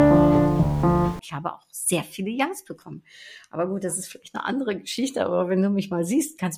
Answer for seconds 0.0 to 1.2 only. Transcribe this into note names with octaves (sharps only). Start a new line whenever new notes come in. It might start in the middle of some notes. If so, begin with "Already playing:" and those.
Already playing: D2 D4
F3
D3
D2
F3